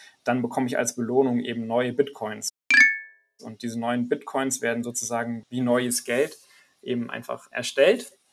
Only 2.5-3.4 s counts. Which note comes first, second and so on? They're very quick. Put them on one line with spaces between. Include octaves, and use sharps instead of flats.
D7 G#6 A6 C#7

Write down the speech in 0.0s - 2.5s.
dann bekomme ich als Belohnung eben neue Bitcoins.